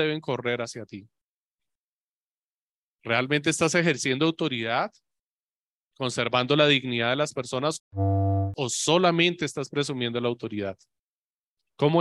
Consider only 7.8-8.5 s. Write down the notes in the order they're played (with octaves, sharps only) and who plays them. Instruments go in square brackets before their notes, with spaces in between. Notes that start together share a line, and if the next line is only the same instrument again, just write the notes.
[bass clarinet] G2